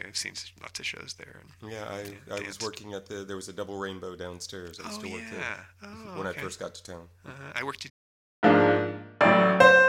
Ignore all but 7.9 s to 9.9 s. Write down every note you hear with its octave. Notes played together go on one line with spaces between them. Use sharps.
G#2 F3 A#3 D4
A1 A2 F#3 D5
C5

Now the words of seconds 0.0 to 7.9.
too. I've seen lots of shows there. And, yeah, I, yeah, I was working at the there was a double rainbow downstairs. I used oh, to work yeah. there oh, when okay. I first got to town. Uh, I worked.